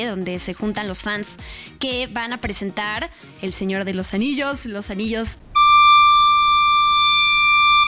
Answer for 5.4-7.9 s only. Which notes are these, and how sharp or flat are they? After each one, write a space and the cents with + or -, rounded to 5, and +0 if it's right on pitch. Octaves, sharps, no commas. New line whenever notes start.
D6 +10